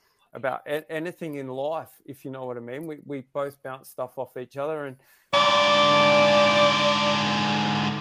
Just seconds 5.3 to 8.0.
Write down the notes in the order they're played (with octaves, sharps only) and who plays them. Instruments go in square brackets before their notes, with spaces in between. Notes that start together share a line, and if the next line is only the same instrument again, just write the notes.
[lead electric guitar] G#2 D3 [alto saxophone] D5